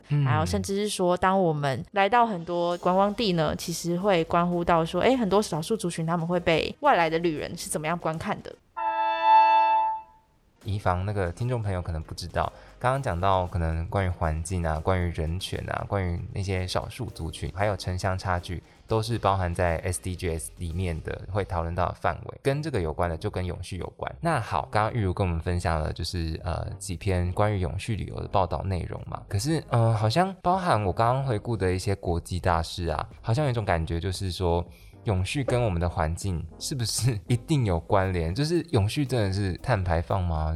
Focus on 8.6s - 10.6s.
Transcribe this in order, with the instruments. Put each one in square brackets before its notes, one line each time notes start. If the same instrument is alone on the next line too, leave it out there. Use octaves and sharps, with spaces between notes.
[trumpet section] E4 A5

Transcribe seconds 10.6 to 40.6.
以防那个听众朋友可能不知道，刚刚讲到可能关于环境啊，关于人权啊，关于那些少数族群，还有城乡差距，都是包含在 SDGs 里面的会讨论到的范围。跟这个有关的，就跟永续有关。那好，刚刚玉如跟我们分享了，就是呃几篇关于永续旅游的报道内容嘛。可是呃，好像包含我刚刚回顾的一些国际大事啊，好像有一种感觉，就是说。永续跟我们的环境 是不是一定有关联？就是永续真的是碳排放吗？